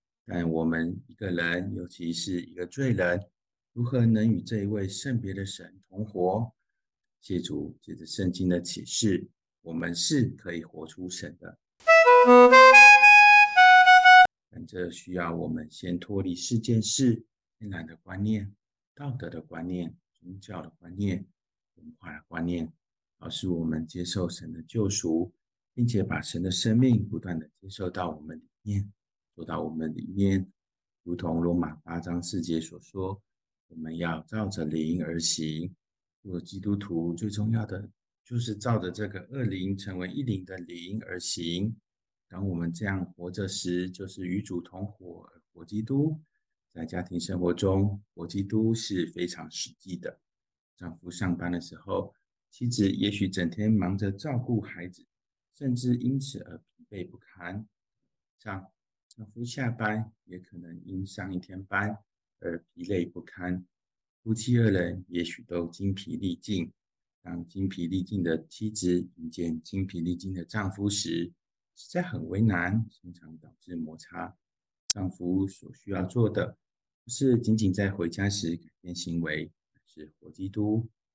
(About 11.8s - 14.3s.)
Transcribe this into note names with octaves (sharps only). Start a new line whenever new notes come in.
E5
B4
B3
C5
G#5
G#5
F#5
F#5
F#5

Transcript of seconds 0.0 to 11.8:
但我们一个人，尤其是一个罪人，如何能与这一位圣别的神同活？借主借着圣经的启示，我们是可以活出神的。